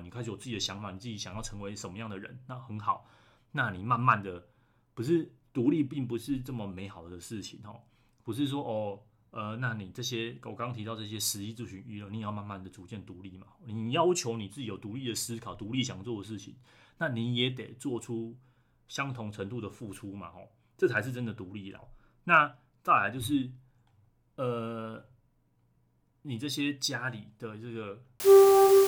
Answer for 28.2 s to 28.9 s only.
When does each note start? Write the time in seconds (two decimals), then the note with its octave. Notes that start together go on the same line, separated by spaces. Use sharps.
28.25 G4